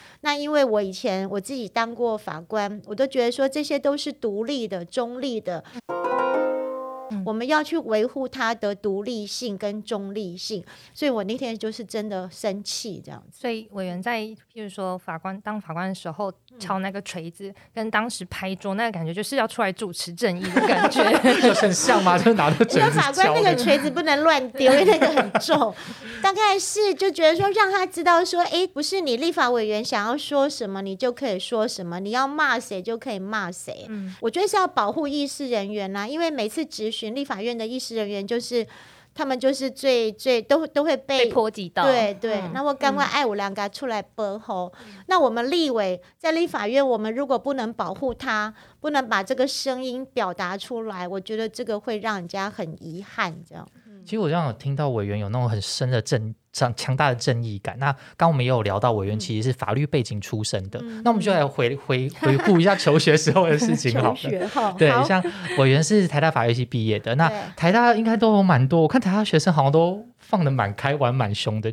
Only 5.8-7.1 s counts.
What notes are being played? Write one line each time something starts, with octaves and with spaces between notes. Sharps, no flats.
F3 A#4 A#5
B4 B5
C4
A#4 A#5
D#4 A4 A5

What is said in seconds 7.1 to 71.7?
我们要去维护它的独立性跟中立性。所以我那天就是真的生气这样子。所以委员在譬如说法官当法官的时候敲那个锤。锤子跟当时拍桌那个感觉，就是要出来主持正义的感觉，很像吗？就是拿着锤子。法官那个锤子不能乱 丢，因为那个很重。大概是就觉得说，让他知道说，哎，不是你立法委员想要说什么，你就可以说什么；你要骂谁就可以骂谁。嗯，我觉得是要保护议事人员啦，因为每次质询立法院的议事人员就是。他们就是最最都都会被波及到，对对。那我赶快爱五两个出来播吼。那我们立委在立法院，我们如果不能保护他，不能把这个声音表达出来，我觉得这个会让人家很遗憾，这样。其实我这样有听到委员有那种很深的正强强大的正义感。那刚我们也有聊到委员其实是法律背景出身的，那我们就来回回回顾一下求学时候的事情好了。对，像委员是台大法律系毕业的，那台大应该都有蛮多。我看台大学生好像都放的蛮开，玩蛮凶的。